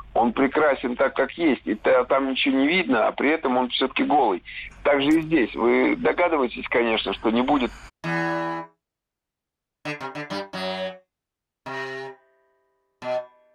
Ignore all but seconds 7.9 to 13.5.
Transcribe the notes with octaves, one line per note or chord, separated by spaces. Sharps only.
E2 E3
D3
C3
D3
G2 G3
F#2 F#3
C3
B2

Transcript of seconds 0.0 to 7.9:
он прекрасен так, как есть, и там ничего не видно, а при этом он все-таки голый. Так же и здесь. Вы догадываетесь, конечно, что не будет